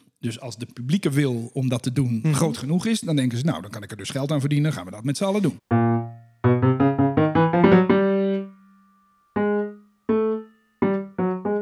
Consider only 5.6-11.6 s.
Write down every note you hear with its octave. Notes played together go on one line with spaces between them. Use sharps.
A#2
B2
C3
C#3
C#3
D#3
E3
F3
G3
F#3
G3
G#3
A3
G3
F#3
G#3